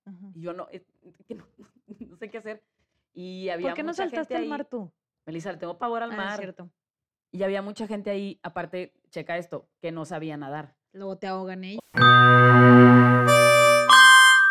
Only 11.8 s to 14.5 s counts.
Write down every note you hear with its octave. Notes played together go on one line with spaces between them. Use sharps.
B2 D#6 G6
D5
C6 D6 G6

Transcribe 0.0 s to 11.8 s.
ajá. Y yo no, eh, que no, no sé qué hacer. Y había ¿Por qué no saltaste al mar tú? Melissa, le tengo pavor al Ah, es mar. cierto. Y había mucha gente ahí, aparte, checa esto, que no sabía nadar. Luego te ahogan ellos.